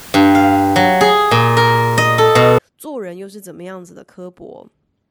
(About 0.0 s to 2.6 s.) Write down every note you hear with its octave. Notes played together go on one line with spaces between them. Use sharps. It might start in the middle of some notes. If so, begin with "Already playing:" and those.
G2
F5
F#3
G#4
A#2
A#4
D#5
A4
B2